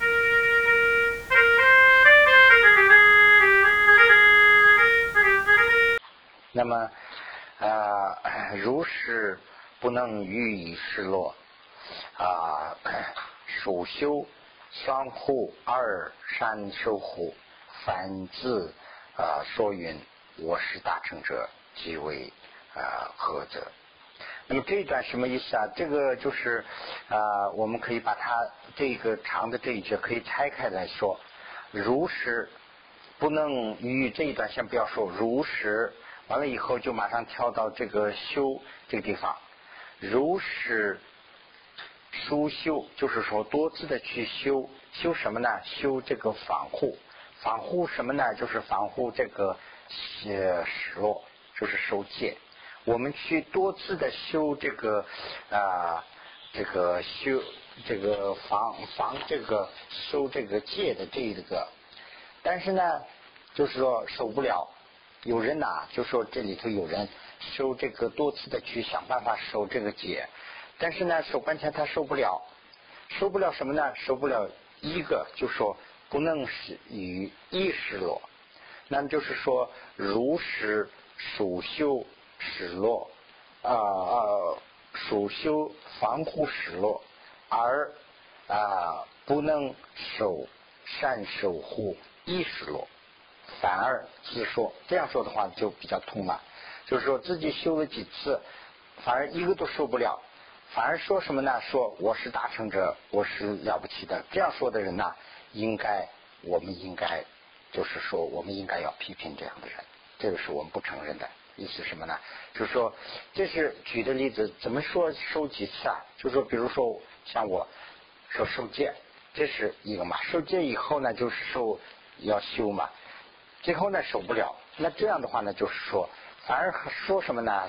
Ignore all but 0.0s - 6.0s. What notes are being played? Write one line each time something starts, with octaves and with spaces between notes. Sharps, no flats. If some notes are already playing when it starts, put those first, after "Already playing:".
Already playing: A#4
A#4
C5
A#4
C5
D5
C5
A#4
G#4
G4
G#4
G4
G#4
G#4
A#4
G#4
A#4
G#4
G4
G#4
A#4
A#4